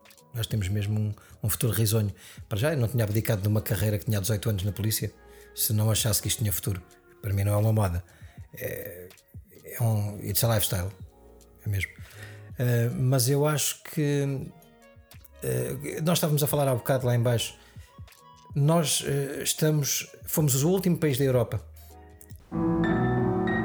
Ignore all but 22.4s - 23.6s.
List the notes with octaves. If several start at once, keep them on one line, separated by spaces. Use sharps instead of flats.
A#1 A2 E3
C2 B2 F#3 A6
B1 A2 F#3
A2 F3 A#6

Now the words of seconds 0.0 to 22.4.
Nós temos mesmo um, um futuro risonho. Para já, eu não tinha abdicado de uma carreira que tinha 18 anos na polícia se não achasse que isto tinha futuro. Para mim, não é uma moda. É, é um. It's a lifestyle. É mesmo. Uh, mas eu acho que. Uh, nós estávamos a falar há bocado lá embaixo nós uh, estamos, fomos o último país da Europa